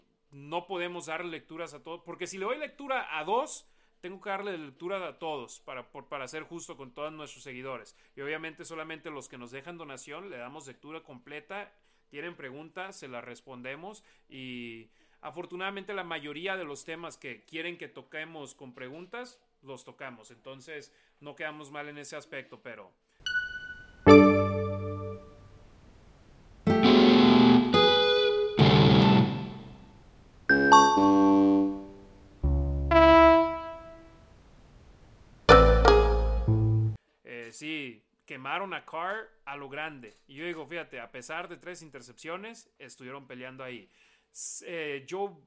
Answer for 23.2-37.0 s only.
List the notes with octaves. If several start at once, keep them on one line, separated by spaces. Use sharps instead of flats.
F#6
G2 A4 D5 D6
A3 G4
B3 F#4 G#4
G#4 B4
D2 A2 C3 G3
A5
C#2 G6
A5 C#6
G2
C#2
E4
A1 C4 B4 C5 D5
A#3 G#4
A2